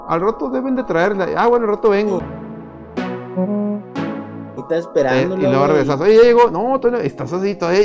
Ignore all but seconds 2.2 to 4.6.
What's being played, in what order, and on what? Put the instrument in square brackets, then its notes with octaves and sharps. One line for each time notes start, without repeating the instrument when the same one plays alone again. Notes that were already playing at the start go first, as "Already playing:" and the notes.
Already playing: [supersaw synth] D#2 C#3 E3 A3
B2 F#3 B3 F#4
[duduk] F#3
G#3
[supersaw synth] G#2 E3 A3 C#4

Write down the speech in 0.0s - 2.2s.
Al rato deben de traerla. Ah, bueno, al rato vengo.